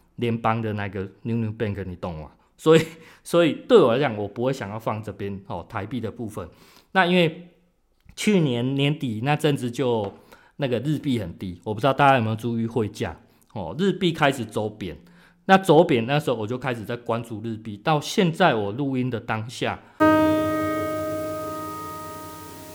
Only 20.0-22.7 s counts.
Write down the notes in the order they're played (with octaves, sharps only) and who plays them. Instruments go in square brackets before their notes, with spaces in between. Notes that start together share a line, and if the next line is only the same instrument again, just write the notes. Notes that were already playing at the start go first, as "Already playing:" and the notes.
Already playing: [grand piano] D#4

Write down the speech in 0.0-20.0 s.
联邦的那个 New Bank，你懂吗？所以，所以对我来讲，我不会想要放这边哦，台币的部分。那因为去年年底那阵子就那个日币很低，我不知道大家有没有注意汇价哦，日币开始走贬。那走贬那时候我就开始在关注日币。到现在我录音的当下，